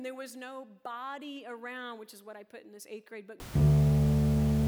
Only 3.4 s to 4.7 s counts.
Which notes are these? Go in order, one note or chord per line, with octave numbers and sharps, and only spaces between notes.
D2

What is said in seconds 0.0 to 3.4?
There was no body around, which is what I put in this eighth grade book